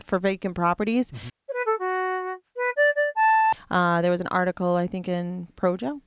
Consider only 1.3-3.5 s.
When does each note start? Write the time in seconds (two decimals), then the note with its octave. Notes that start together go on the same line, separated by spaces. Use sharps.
1.48 C#5
1.53 B4
1.66 A4
1.79 F#4
2.57 B4
2.76 D5
2.96 D5
3.15 A5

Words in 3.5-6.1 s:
Uh, there was an article I think in Projo